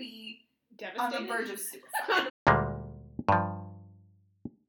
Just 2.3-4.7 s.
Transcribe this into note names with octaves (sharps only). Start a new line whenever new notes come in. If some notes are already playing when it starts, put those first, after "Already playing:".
D2 A#2 G3 G#3 A#3
G2 F3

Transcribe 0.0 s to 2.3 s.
be on Devastated. the verge of suicide.